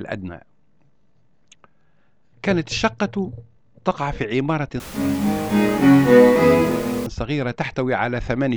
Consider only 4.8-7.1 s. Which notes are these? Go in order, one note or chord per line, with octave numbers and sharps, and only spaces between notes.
F#2 C#3 G#3
G#2 D#3 G#3
A#2 G#3 D#4 G#4
C#3 F#3 C#4 F#4
B2 G#3 B3 D#4 F#4
F#2 E3 B3 E4 G#4
A#2 G#3 B3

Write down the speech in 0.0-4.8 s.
الأدنى. كانت الشقة تقع في عمارة